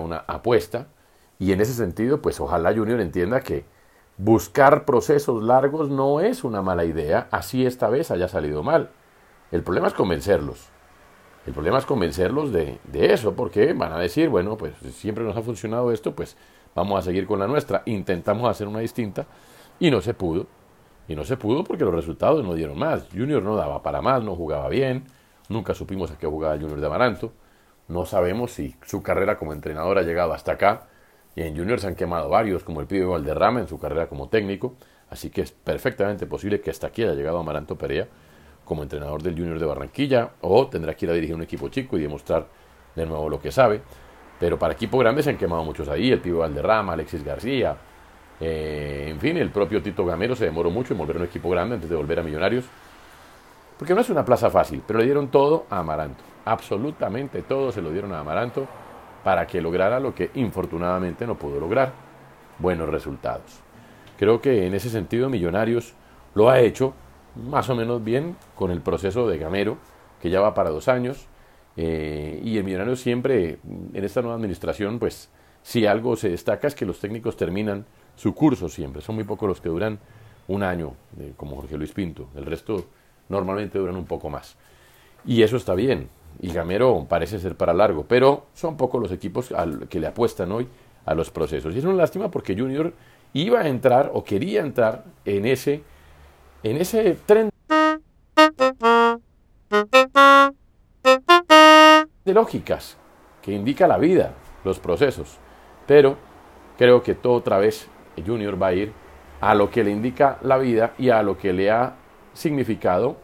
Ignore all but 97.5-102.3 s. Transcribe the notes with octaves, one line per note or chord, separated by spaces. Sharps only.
D#4
D#4
C4
A#3
G#3
C4
C#4
C4
F4
D#4